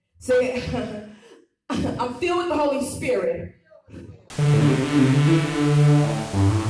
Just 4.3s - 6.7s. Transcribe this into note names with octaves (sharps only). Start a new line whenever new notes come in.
D3
A2
D3
C3
D3
C3
D3
E3
D3
A2
G2
A2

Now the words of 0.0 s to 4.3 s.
Say, I'm filled with the Holy Spirit